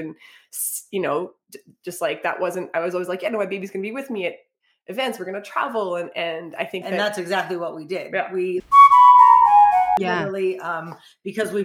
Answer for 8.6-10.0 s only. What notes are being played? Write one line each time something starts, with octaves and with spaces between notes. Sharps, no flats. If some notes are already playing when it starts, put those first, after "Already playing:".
C#6
B5
A#5
G#5
F#5